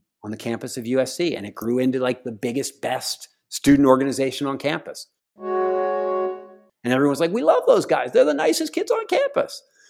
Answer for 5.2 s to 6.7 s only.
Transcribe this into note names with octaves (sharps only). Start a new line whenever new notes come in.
G#3 F#4 C#5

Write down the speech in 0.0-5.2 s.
on the campus of USC. And it grew into like the biggest, best student organization on campus.